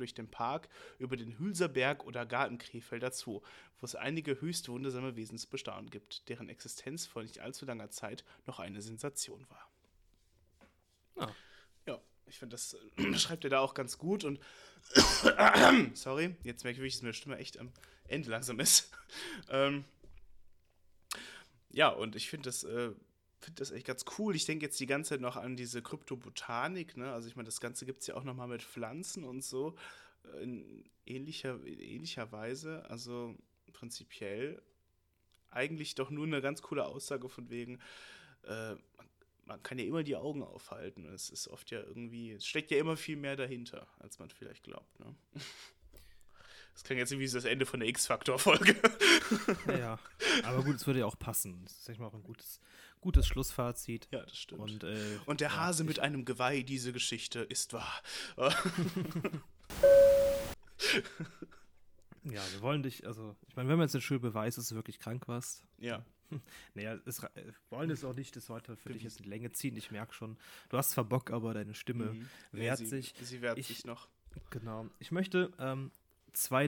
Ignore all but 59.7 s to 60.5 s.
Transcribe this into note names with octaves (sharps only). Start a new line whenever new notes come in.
C#5